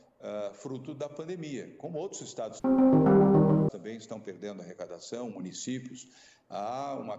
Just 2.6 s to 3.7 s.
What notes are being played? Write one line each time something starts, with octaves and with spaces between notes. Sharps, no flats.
C4
C4
D#3
G3
G3
D#3
D#3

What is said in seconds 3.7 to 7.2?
também estão perdendo arrecadação, municípios, há uma